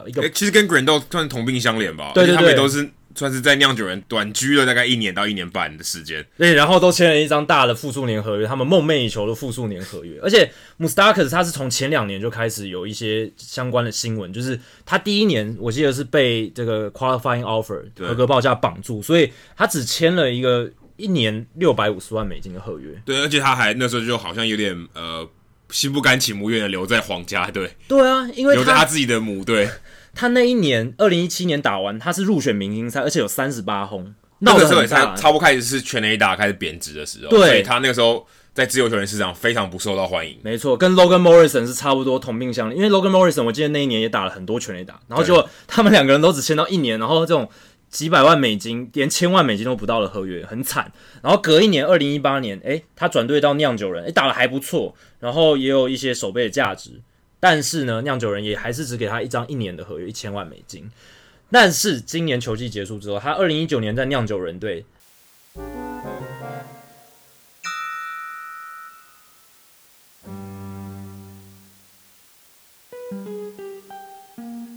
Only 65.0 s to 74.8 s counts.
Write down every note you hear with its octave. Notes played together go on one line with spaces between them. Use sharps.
A1 C#3 D4 G4
B3 A5
C#3 F#3 G#3 C#4 C5
C3 A#4 C5 A#5
C2 D3 A#3 F5
D#6 E6 F#6 A#6 D7 E7
G2 G3
B4
G3
G#4
G4
G5
A#3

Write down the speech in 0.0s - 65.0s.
一个其实跟 Grandol 算同病相怜吧，对对对，他们都是。算是在酿酒人短居了大概一年到一年半的时间，对，然后都签了一张大的复数年合约，他们梦寐以求的复数年合约。而且 Moustakas 他是从前两年就开始有一些相关的新闻，就是他第一年我记得是被这个 qualifying offer 合格报价绑住，所以他只签了一个一年六百五十万美金的合约。对，而且他还那时候就好像有点呃心不甘情不愿的留在皇家队。对啊，因为留在他自己的母队。他那一年，二零一七年打完，他是入选明星赛，而且有三十八轰。那个时候他差不多开始是全垒打开始贬值的时候，对，所以他那个时候在自由球员市场非常不受到欢迎。没错，跟 Logan Morrison 是差不多同病相怜，因为 Logan Morrison 我记得那一年也打了很多全垒打，然后就他们两个人都只签到一年，然后这种 几百万美金，连千万美金都不到的合约，很惨。然后隔一年，二零一八年，诶，他转队到酿酒人，诶，打得还不错，然后也有一些守备的价值。但是呢，酿酒人也还是只给他一张一年的合约，一千万美金。但是今年球季结束之后，他二零一九年在酿酒人队